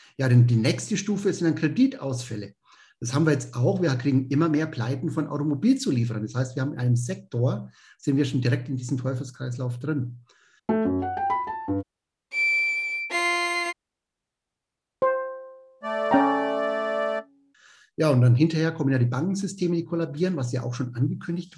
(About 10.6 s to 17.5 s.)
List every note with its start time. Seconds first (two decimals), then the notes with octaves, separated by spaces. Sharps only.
10.69 A3
10.85 F#2
11.02 F#5
11.17 G5
11.30 B5
11.47 A5
11.68 G2
12.33 D7
13.11 F4 C7
15.02 C5
15.83 A3 D5
16.11 C#4 G5 A#5